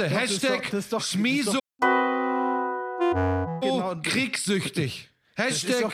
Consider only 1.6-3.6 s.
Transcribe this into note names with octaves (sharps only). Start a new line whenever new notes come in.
C4 F#4 B4 D#5
F4
F#2
E3